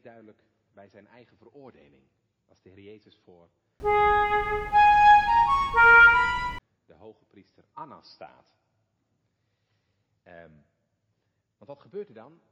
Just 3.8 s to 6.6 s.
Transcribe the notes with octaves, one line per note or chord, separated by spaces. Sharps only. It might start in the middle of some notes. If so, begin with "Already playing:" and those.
G#4
G#5
A#5
C#6
A#4
B5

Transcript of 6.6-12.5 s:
de hoge priester Annas staat. Um, want wat gebeurt er dan?